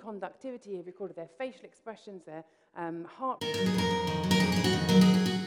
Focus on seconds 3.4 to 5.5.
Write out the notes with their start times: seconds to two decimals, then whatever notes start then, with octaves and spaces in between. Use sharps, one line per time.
3.41 D#3 A#4
3.54 A#4
3.58 F#3
3.66 G#4
3.74 F2 A#4
3.91 F2
4.07 D#3
4.24 F#3
4.31 A#4
4.40 F2 G#4
4.52 G#4
4.56 F2
4.64 F#4
4.73 D#3
4.89 F#3 A#4
5.01 G#4
5.06 F2
5.14 G#4
5.26 F#4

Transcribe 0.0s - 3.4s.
conductivity, he recorded their facial expressions, their um, heart